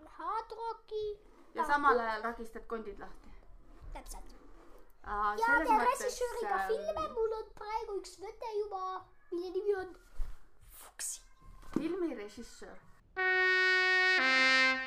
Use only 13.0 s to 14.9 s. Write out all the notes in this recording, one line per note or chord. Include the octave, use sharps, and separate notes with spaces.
F#4
C4